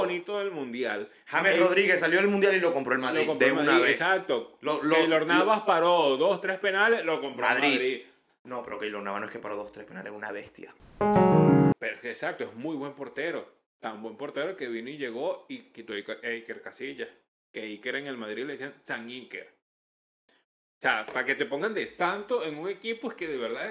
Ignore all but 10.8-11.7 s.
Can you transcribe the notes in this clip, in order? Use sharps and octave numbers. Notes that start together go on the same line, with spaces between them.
G#3
F#3
D#3
C#3